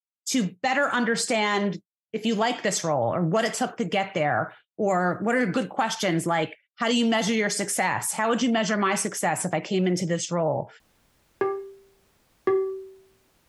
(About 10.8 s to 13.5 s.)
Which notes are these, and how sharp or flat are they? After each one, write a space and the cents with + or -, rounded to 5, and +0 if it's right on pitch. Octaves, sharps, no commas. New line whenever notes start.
G4 +0
G4 -40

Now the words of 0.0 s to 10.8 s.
to better understand if you like this role or what it took to get there? Or what are good questions like, how do you measure your success? How would you measure my success if I came into this role?